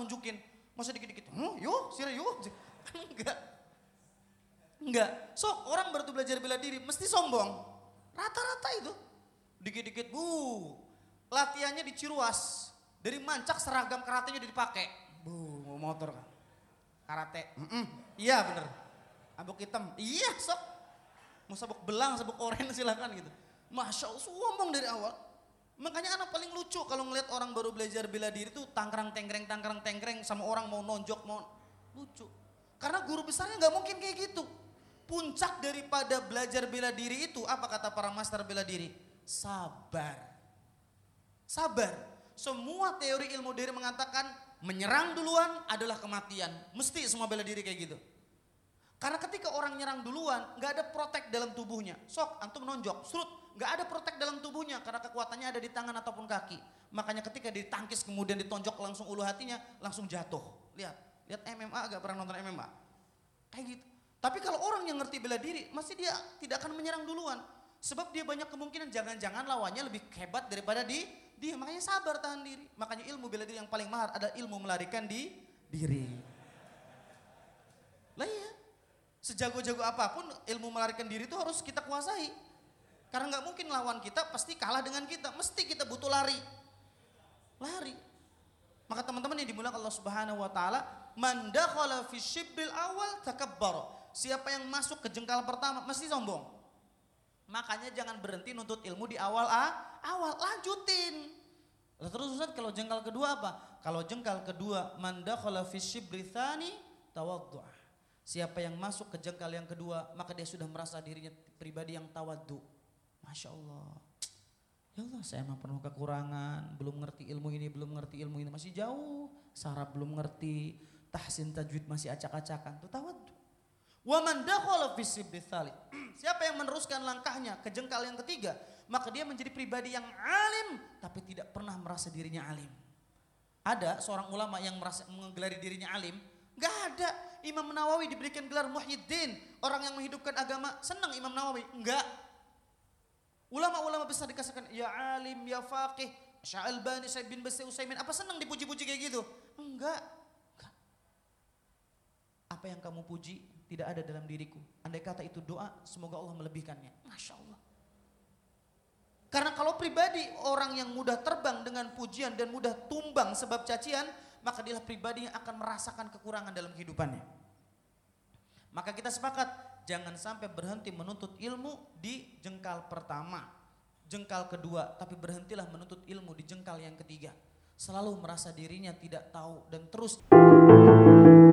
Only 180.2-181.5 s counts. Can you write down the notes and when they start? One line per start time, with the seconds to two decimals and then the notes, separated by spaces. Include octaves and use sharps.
180.32 E3 F4 G4
180.51 E3
180.69 A2
180.88 A2
181.06 E3
181.25 E3